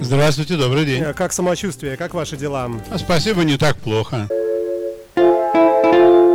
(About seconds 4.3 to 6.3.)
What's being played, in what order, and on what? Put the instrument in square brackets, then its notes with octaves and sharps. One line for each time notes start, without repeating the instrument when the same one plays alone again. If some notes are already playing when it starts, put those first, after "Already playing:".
Already playing: [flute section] F4 A4 C#5
[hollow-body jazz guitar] F4 [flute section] A4 C5 E5 G#5
[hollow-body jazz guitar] E4
E4
F4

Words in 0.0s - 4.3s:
Здравствуйте, добрый день. Э, как самочувствие, как ваши дела? А, спасибо, не так плохо.